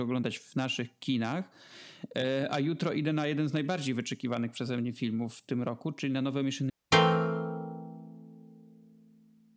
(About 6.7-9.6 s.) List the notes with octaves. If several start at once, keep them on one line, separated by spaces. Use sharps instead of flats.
E3 A3 C4 A#4 F5 G5